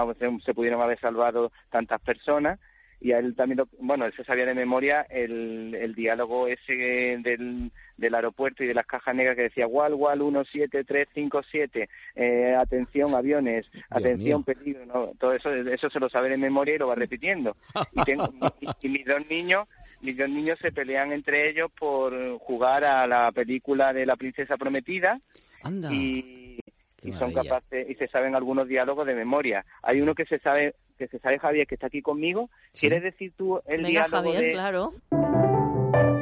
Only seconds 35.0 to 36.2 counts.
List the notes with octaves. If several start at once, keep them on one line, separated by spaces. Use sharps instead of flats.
D2 E4
D4
C3 G3 E4
G4
D2 A4
C3 G3
E1 D5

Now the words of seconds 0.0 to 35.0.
se pudieron haber salvado tantas personas y a él también lo- bueno él se sabía de memoria el, el diálogo ese del, del aeropuerto y de las cajas negras que decía Wal Wal 17357 eh, atención aviones atención mío. peligro ¿no? todo eso eso se lo sabe de memoria y lo va repitiendo y, tengo, y, y mis dos niños mis dos niños se pelean entre ellos por jugar a la película de la princesa prometida Anda. y, Qué y son capaces y se saben algunos diálogos de memoria. Hay uno que se sabe que se sabe Javier que está aquí conmigo. ¿Quieres decir tú el Venga, diálogo Javier, de claro.